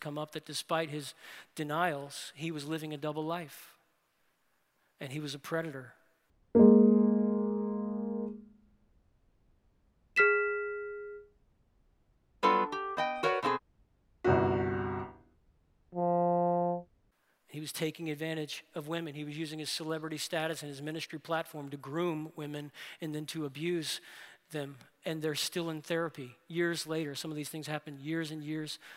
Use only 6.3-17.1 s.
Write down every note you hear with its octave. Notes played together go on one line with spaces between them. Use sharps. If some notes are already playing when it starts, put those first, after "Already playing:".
G#3 A#3
G#4 F6 B6 E7
F#3 G3 B3 D4 F4 A4
G4
B3 D#5 G5
F#4 A#4 B4 C#5 D5 F#5
B2 C4 E4 G#4 A4
G1 C2 F#4
F3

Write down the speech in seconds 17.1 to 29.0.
He was taking advantage of women. He was using his celebrity status and his ministry platform to groom women and then to abuse them. And they're still in therapy years later. Some of these things happened years and years